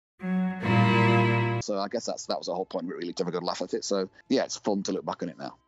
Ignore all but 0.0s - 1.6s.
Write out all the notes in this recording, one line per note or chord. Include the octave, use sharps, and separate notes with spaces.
F#3
A#2 G3 A#3 E4